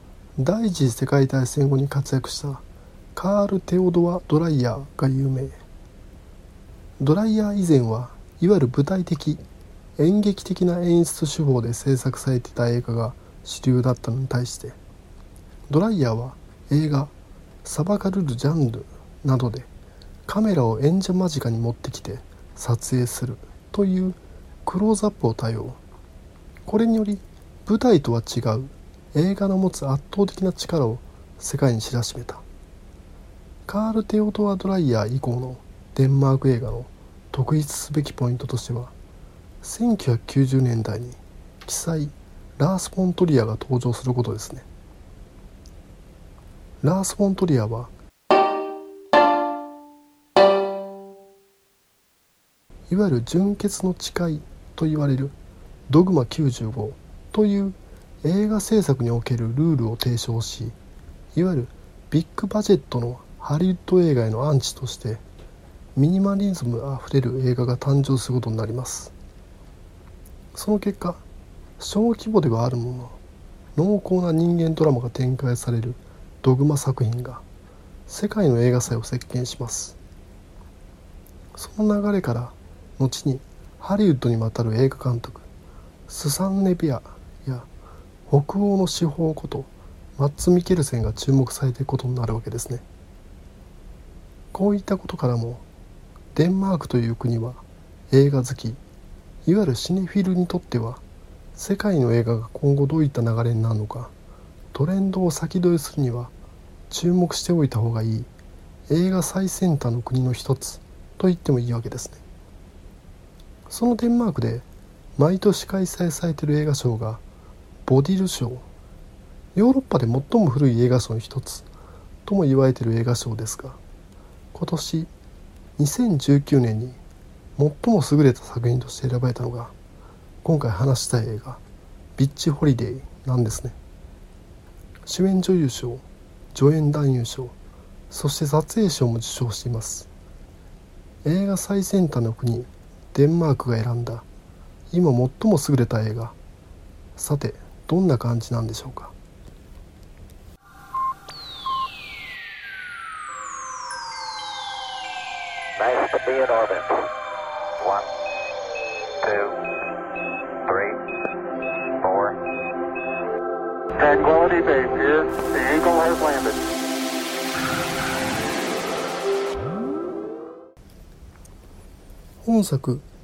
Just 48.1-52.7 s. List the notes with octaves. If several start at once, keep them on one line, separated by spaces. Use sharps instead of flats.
D#4 G4
D4 F4
G3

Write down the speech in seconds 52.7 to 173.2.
いわゆる純潔の誓いと言われる ドグマ95 という映画制作におけるルールを提唱しいわゆるビッグバジェットのハリウッド映画へのアンチとしてミニマリズムあふれる映画が誕生することになります。その結果小規模ではあるものの濃厚な人間ドラマが展開されるドグマ作品が世界の映画祭を席巻します。その流れから後にハリウッドにまたる映画監督スサンネ・ビアや北欧の司法ことマッツ・ミケルセンが注目されていくことになるわけですね。こういったことからもデンマークという国は映画好きいわゆるシネフィルにとっては世界の映画が今後どういった流れになるのかトレンドを先取りするには注目しておいた方がいい映画最先端の国の一つと言ってもいいわけですね。そのデンマークで毎年開催されている映画賞がボディル賞。ヨーロッパで最も古い映画賞の一つとも言われている映画賞ですが今年 2019年に 最も優れた作品として選ばれたのが今回話したい映画「ビッチ・ホリデー」なんですね。主演女優賞助演男優賞そして撮影賞も受賞しています。映画最先端の国デンマークが選んだ今最も優れた映画。さてどんな感じなんでしょうか。本作